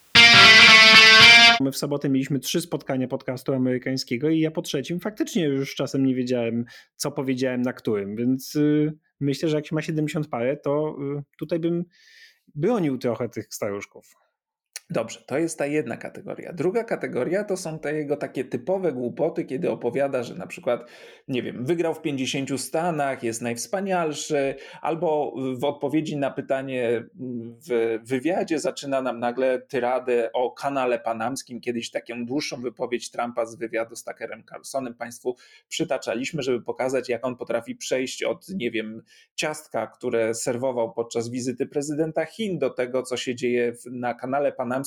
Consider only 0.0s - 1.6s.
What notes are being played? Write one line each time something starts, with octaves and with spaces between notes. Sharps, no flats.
A#3
G3
A3
A#3
A3
A3
A#3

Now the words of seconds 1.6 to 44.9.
My w sobotę mieliśmy trzy spotkania podcastu amerykańskiego i ja po trzecim faktycznie już czasem nie wiedziałem, co powiedziałem na którym, więc y, myślę, że jak się ma 70 parę, to y, tutaj bym bronił trochę tych staruszków. Dobrze, to jest ta jedna kategoria. Druga kategoria to są te jego takie typowe głupoty, kiedy opowiada, że na przykład, nie wiem, wygrał w 50 stanach, jest najwspanialszy, albo w odpowiedzi na pytanie w wywiadzie zaczyna nam nagle tyradę o kanale panamskim. Kiedyś taką dłuższą wypowiedź Trumpa z wywiadu z Tuckerem Carlsonem Państwu przytaczaliśmy, żeby pokazać, jak on potrafi przejść od, nie wiem, ciastka, które serwował podczas wizyty prezydenta Chin, do tego, co się dzieje na kanale panamskim